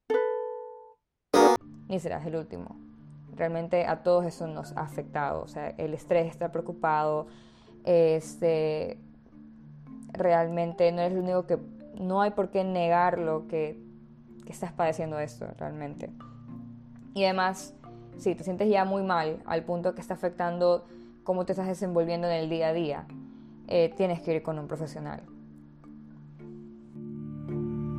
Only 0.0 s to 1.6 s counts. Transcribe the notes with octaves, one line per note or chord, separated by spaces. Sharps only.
A4 B4
A#3 B3 D4 F#4 G#4 A#4 G#5